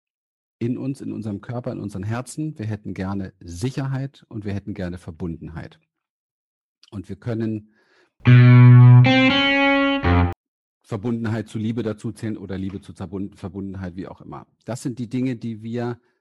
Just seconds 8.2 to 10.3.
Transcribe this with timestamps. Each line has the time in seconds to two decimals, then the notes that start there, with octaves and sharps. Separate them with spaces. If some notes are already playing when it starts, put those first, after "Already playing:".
8.27 B2
9.06 C4
9.30 C#4
10.04 F2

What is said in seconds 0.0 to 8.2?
in uns, in unserem Körper, in unseren Herzen. Wir hätten gerne Sicherheit und wir hätten gerne Verbundenheit. Und wir können